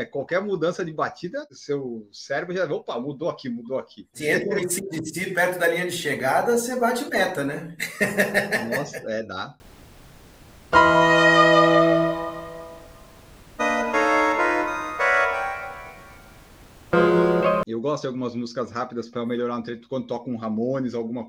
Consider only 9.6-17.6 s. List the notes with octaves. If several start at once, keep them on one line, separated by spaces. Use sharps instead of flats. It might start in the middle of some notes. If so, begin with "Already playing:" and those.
E3 D#5 B5 C6 F6
A#3 D4 B4 D#5 D#6
D#4 A4 C#5 F5 A#5
D#4 F4 B4
D#6
A#4 B4 C#5 D5 E5 F#5
G5
F3 F#3 G#3 B4 A#5
C5 C#5 D#5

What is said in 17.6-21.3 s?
Eu gosto de algumas músicas rápidas para melhorar um treino quando toca um Ramones, alguma